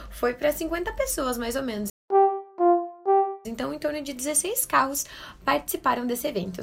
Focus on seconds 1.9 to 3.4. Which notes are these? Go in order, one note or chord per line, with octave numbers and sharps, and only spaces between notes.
G4
F4
G4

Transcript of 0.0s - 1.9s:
Foi para 50 pessoas, mais ou menos.